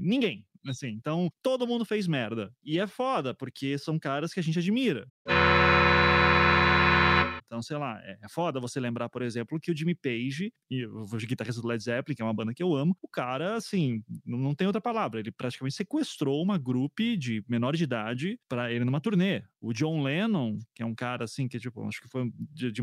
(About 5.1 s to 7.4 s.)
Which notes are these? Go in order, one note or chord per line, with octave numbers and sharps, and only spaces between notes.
E2 D3 F#3 F4 B4 E6